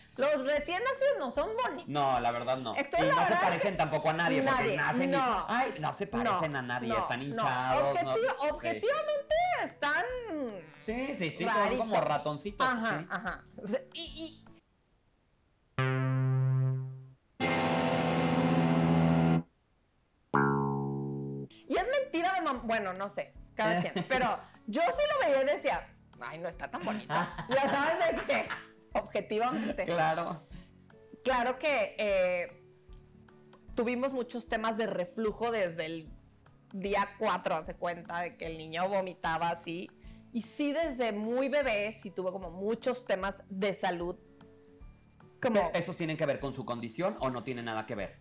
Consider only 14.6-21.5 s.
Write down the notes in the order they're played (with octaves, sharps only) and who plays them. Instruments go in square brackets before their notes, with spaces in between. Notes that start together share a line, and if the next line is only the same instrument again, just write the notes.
[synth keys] C3
[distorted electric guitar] E2 C4
[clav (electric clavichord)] C#2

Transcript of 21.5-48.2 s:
y, es mentira de mamá, bueno, no sé, cada quien, pero yo sí lo veía y decía, ay, no está tan bonito. ya sabes de qué, objetivamente. Claro. Claro que... Eh, tuvimos muchos temas de reflujo desde el día 4, hace cuenta, de que el niño vomitaba así. Y sí, desde muy bebé, sí tuvo como muchos temas de salud. Como, ¿Esos tienen que ver con su condición o no tienen nada que ver?